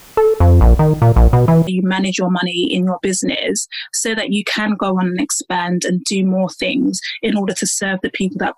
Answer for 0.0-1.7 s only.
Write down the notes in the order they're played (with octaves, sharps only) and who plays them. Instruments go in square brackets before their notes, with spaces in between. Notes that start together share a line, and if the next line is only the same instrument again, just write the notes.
[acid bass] A4
F2
A#1
D#3
A#2
A#1
B2
E3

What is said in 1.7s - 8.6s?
you manage your money in your business so that you can go on and expand and do more things in order to serve the people that